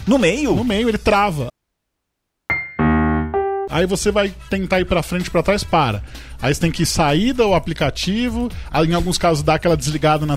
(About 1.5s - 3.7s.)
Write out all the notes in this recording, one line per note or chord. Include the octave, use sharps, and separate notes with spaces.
C7
D#2
G4